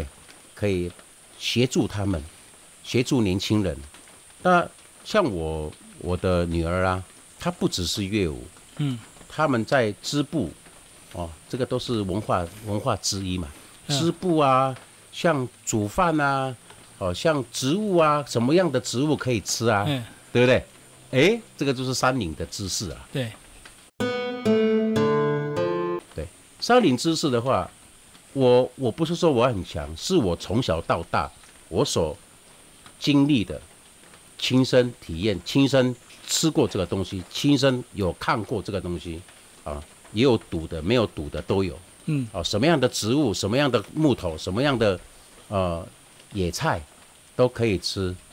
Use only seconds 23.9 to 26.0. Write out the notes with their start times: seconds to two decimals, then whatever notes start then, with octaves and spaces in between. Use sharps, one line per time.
24.00 B3
24.45 A3
24.96 D3
25.56 F3